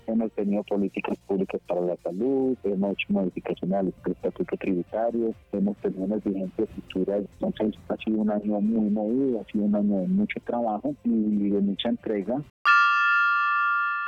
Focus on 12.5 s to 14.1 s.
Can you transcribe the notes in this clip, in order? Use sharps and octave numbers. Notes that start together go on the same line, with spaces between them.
D6 F6 A6 E7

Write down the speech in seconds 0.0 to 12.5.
Hemos tenido políticas públicas para la salud, hemos hecho modificaciones al estatuto tributario, hemos tenido unas vigencias futuras. Entonces ha sido un año muy movido, ha sido un año de mucho trabajo y de mucha entrega.